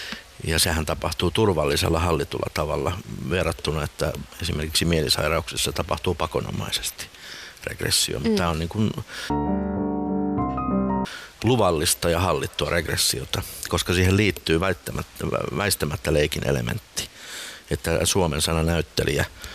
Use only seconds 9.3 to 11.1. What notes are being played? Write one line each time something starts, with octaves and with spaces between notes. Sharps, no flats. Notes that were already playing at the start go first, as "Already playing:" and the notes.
Already playing: D2 A#5
D3 G3
D2
D3 G3
C2 C6
D#6
C3 G3
A#5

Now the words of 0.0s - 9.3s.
Ja sehän tapahtuu turvallisella hallitulla tavalla verrattuna, että esimerkiksi mielisairauksissa tapahtuu pakonomaisesti regressio. Mm. Tämä on niin kuin